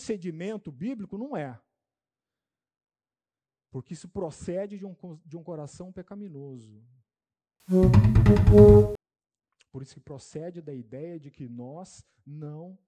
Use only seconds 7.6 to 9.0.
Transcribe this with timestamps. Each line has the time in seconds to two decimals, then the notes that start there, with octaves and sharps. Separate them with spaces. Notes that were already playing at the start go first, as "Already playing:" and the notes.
7.69 F#3
7.83 B2
7.94 G#2
8.04 A2
8.15 A2
8.26 G#2 G#3
8.36 F#2
8.47 G#2 G#3
8.58 A2
8.68 G#2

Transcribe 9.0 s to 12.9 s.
Por isso que procede da ideia de que nós não